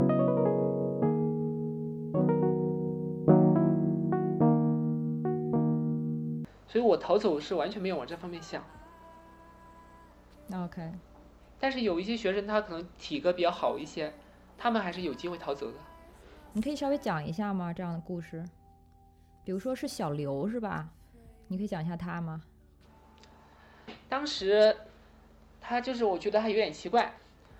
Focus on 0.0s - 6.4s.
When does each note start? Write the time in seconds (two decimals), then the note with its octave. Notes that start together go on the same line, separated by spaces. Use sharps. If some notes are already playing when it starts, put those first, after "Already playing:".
Already playing: C#3 F#3 B3 E4
0.09 D#5
0.19 C#5
0.28 B4
0.37 A#4
0.45 G#4
1.02 D#3 A#3 G#4
2.14 D#3 F#3 B3 C#5
2.29 A#4
2.43 F#4
3.28 D#3 F#3 A#3
3.56 E4
4.12 F#4
4.41 D#3 A#3
5.25 F#4
5.53 D#3 A#3